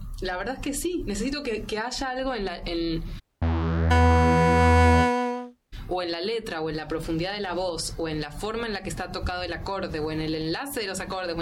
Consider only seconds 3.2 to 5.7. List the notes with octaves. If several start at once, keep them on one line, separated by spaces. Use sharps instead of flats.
E2
B3